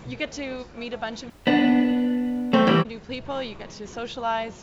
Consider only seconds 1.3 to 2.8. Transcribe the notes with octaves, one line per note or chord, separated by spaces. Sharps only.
B3 D4
A3 C4
E3 G3